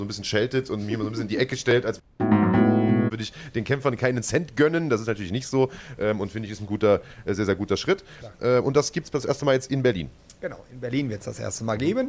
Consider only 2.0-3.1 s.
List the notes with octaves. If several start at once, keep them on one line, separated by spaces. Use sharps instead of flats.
A2 G#3 B3 D#4 F#4
G#2
F#2
A2 G#3 B3 D#4 F#4
B2 G#3 B3